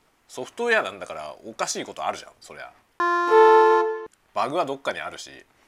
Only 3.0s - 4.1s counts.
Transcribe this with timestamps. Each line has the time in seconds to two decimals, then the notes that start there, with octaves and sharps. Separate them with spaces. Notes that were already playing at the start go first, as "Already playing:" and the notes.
Already playing: F4
3.29 A4